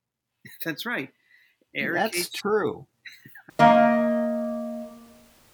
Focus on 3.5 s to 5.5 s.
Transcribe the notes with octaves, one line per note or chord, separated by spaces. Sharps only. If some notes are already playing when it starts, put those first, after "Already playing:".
A#3 D#5